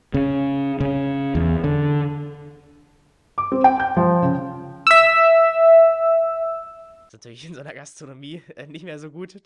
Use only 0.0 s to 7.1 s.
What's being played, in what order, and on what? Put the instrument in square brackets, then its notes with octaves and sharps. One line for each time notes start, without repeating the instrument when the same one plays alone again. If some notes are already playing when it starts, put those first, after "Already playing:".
[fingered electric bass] C#3
C#3
E2
D3
[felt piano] D6
C4
G5
G6
F3
C#3
[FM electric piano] E5 E6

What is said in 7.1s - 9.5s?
ist natürlich in so einer Gastronomie äh, nicht mehr so gut.